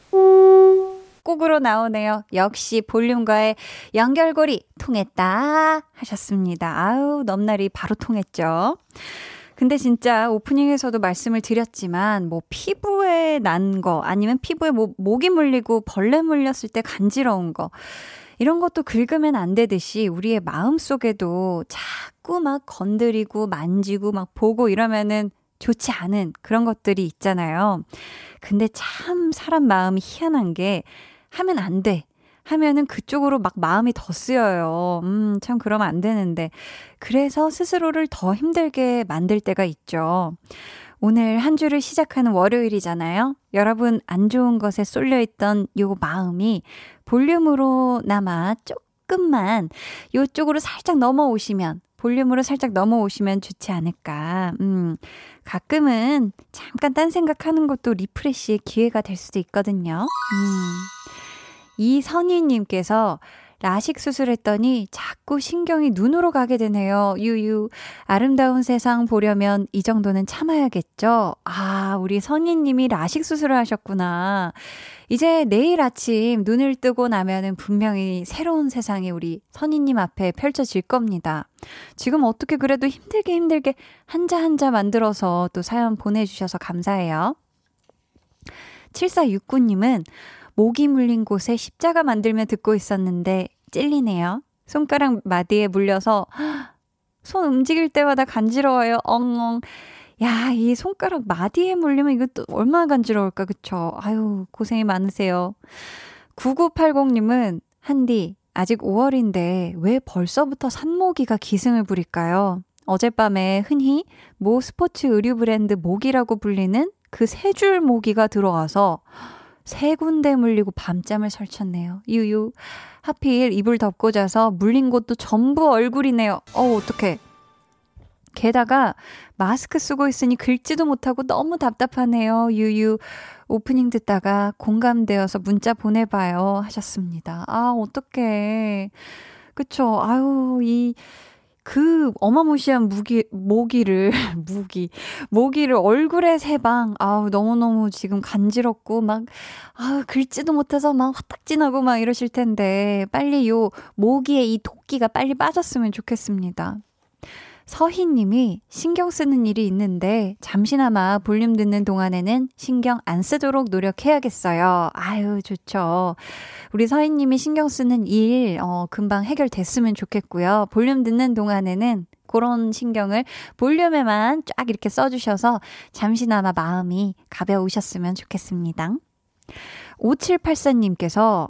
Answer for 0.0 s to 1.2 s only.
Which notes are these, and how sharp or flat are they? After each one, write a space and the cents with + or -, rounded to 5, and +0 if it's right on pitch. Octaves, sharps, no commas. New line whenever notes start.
F#4 +45